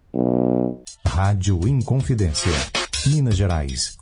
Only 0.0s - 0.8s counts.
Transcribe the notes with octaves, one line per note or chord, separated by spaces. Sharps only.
B1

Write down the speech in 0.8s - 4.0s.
Rádio Inconfidência. Minas Gerais.